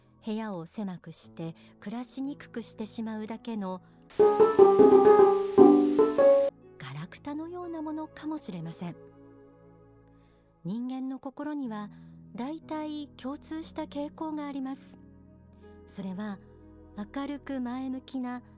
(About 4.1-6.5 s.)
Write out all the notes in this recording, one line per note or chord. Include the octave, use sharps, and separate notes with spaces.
G#4
A4
G4
C4 E4 G4 G#4
G4
G#4
G4
B3 D4 F#4 G4
A4
C#5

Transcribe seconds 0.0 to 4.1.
部屋を狭くして暮らしにくくしてしまうだけの